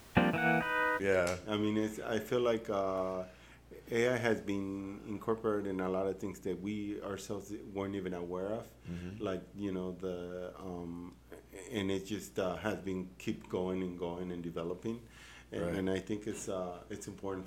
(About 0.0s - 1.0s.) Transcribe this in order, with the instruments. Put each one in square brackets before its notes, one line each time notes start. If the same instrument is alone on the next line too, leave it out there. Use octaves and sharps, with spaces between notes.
[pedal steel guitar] F3 G3 A#3 C4 D4
E3 A#3 F#5
D#4 B4